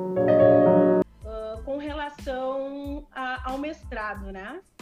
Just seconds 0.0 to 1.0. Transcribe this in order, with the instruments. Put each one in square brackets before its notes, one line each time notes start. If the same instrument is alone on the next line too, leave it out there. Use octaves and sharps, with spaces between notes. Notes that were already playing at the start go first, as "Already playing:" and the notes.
Already playing: [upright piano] F#3
A#1 C#5
D#5
A#1 C#5
F#3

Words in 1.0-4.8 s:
Uh, com relação a, ao mestrado, né?